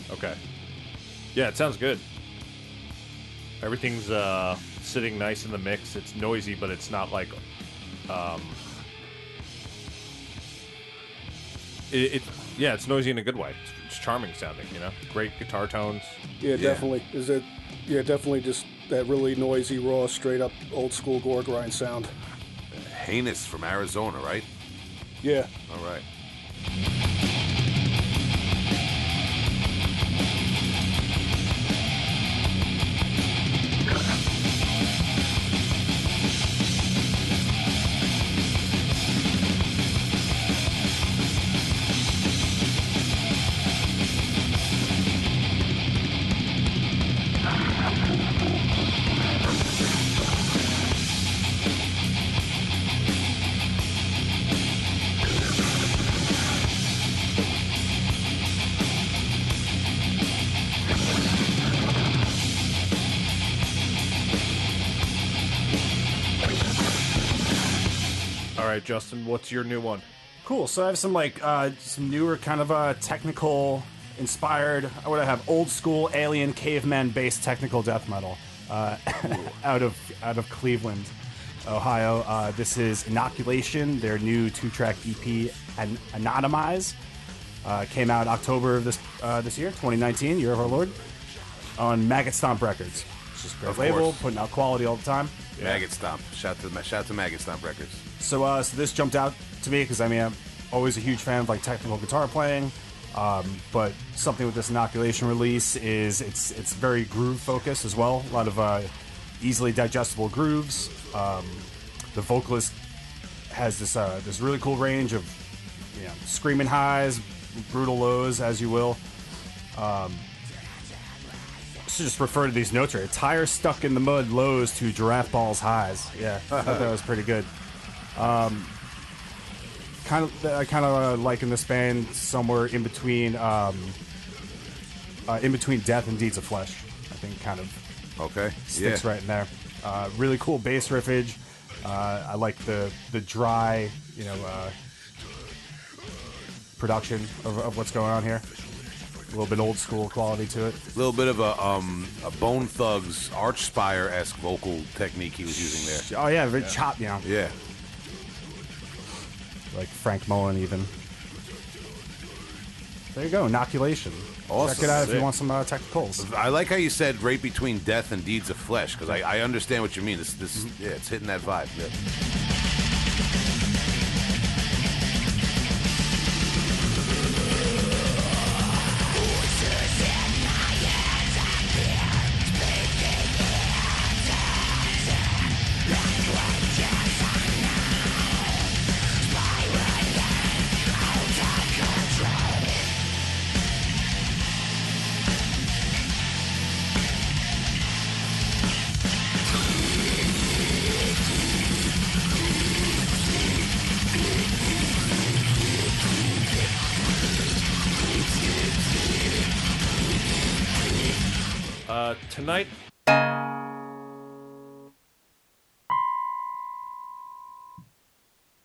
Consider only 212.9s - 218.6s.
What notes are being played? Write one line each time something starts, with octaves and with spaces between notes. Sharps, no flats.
C#3 A#3 D#5 G#5
B5 C6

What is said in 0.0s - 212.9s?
Okay. Yeah, it sounds good. Everything's uh, sitting nice in the mix. It's noisy, but it's not like. Um, it, it yeah, it's noisy in a good way. It's, it's charming sounding, you know. Great guitar tones. Yeah, definitely. Is it? Yeah, definitely. Just that really noisy, raw, straight up old school gore grind sound. Heinous from Arizona, right? Yeah. All right. Right, Justin, what's your new one? Cool. So I have some like uh, some newer kind of uh, technical inspired. I would have old school alien caveman based technical death metal uh, out of out of Cleveland, Ohio. Uh, this is Inoculation, their new two track EP, An- Anatomize. Uh, came out October of this uh, this year, 2019, year of our Lord, on Maggot Stomp Records. It's just a great Of label, course. putting out quality all the time. Maggot Stomp. Shout to shout to Maggot Stomp Records. So, uh, so this jumped out to me because I mean I'm always a huge fan of like technical guitar playing, um, but something with this inoculation release is it's it's very groove focused as well. A lot of uh, easily digestible grooves. Um, the vocalist has this uh, this really cool range of you know screaming highs, brutal lows, as you will. Um, should just refer to these notes right. Tires stuck in the mud, lows to giraffe balls highs. Yeah, I thought that was pretty good. Um, kind of, I kind of liken this band somewhere in between, um, uh, in between Death and Deeds of Flesh. I think kind of Okay. sticks yeah. right in there. Uh, really cool bass riffage. Uh, I like the the dry, you know, uh, production of, of what's going on here. A little bit old school quality to it. A little bit of a um a Bone Thugs Archspire esque vocal technique he was using there. Oh yeah, very chop, you know, Yeah. Like Frank Mullen even. There you go, inoculation. Check it out if you want some uh, technicals. I like how you said right between death and deeds of flesh because I, I understand what you mean. This this yeah, it's hitting that vibe. Yeah. Tonight,